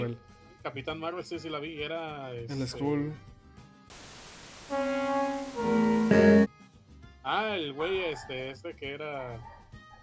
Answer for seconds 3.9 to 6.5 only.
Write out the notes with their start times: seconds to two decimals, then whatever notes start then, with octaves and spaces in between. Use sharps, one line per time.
4.71 C4 C#4
5.56 E2 A3 A#4
6.11 F#2 F#3 G#3